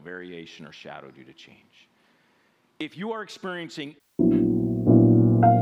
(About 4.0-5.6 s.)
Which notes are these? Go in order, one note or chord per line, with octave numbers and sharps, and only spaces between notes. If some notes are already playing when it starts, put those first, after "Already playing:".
A#1 A#2 F#3 B3 E4
A#1 A#2 F#3 B3 E4
F5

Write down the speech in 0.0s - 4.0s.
variation or shadow due to change. If you are experiencing